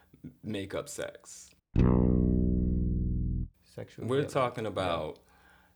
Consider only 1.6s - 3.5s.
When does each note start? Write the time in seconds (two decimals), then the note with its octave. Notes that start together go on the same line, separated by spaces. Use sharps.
1.76 E1 B1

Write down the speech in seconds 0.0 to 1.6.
makeup sex.